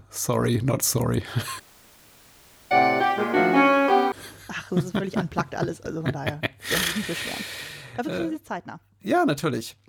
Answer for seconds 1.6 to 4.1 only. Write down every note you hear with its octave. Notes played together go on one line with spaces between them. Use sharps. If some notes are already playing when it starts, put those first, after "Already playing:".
A2 C3 G4 D5 F#5
G4
A#2 G#3
D#3 F3 A3 D4 F#4
C#4
B3 G4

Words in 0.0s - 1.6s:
Sorry, not sorry.